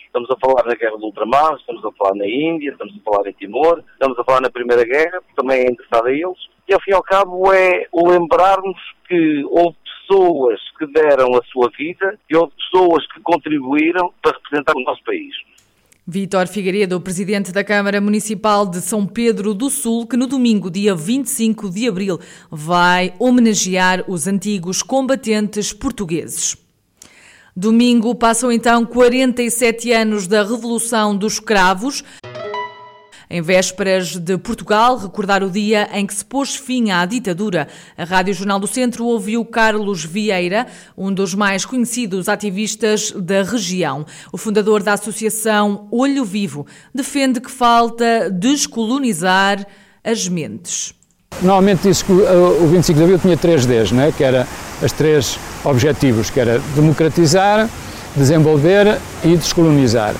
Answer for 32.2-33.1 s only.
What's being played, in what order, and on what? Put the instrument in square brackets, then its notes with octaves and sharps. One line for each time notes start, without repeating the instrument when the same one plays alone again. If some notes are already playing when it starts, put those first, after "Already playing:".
[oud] B2 [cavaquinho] D#5
[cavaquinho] D#5
[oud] G#3 [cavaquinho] E5
[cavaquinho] B5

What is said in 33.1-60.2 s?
em vésperas de Portugal recordar o dia em que se pôs fim à ditadura. A Rádio Jornal do Centro ouviu Carlos Vieira, um dos mais conhecidos ativistas da região. O fundador da Associação Olho Vivo defende que falta descolonizar as mentes. Normalmente disse que o 25 de Abril tinha três Ds, né? que era as três objetivos, que era democratizar, desenvolver e descolonizar.